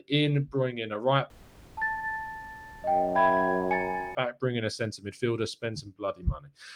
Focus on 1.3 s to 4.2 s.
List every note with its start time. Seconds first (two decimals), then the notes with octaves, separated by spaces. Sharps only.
1.77 A5 A6
2.84 F#2 D#5 G5
3.15 E5 G5 B5 G#6
3.71 G#5 A#5 A6 C#7